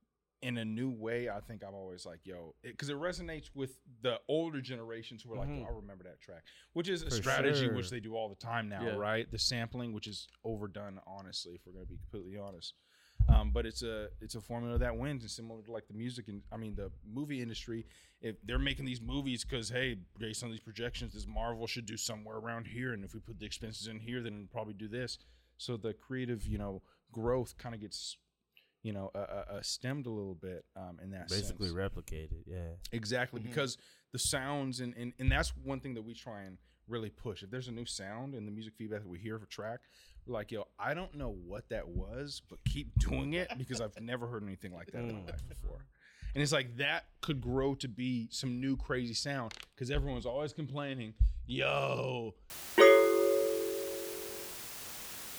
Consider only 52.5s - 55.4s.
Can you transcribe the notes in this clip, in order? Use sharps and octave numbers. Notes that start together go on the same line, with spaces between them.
F4 G4 A4 C#5 D#6 C7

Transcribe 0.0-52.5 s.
in a new way. I think I'm always like, yo, because it, resonates with the older generations who are like, oh, I remember that track, which is a strategy sure. which they do all the time now, Yeah. right? The sampling, which is overdone, honestly, if we're gonna be completely honest. Um, but it's a it's a formula that wins, and similar to like the music and I mean the movie industry. If they're making these movies because hey, based on these projections, this Marvel should do somewhere around here, and if we put the expenses in here, then it'll probably do this. So the creative, you know, growth kind of gets, you know, uh, uh, uh, stemmed a little bit um, in that Basically sense. replicated. Yeah. Exactly, because the sounds and, and and that's one thing that we try and really push. If there's a new sound in the music feedback that we hear for track, we're like, yo, I don't know what that was, but keep doing it because I've never heard anything like that in my life before. And it's like that could grow to be some new crazy sound because everyone's always complaining, yo,